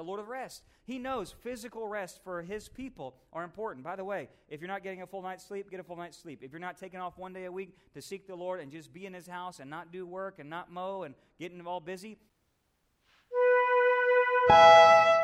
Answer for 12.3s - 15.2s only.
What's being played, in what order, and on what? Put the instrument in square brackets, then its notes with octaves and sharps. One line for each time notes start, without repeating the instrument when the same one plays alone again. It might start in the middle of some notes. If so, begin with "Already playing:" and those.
[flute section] B4
[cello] E5 [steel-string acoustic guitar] G#5